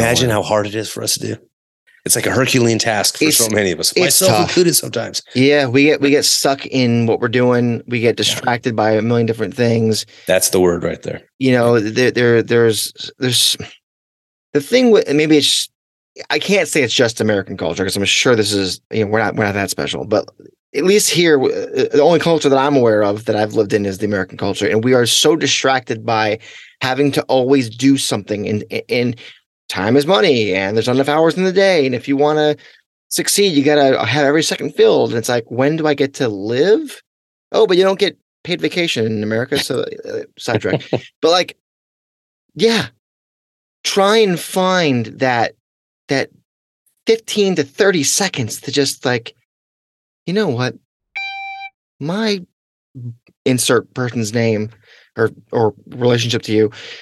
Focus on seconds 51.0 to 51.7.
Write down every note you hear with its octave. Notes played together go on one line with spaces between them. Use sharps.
G5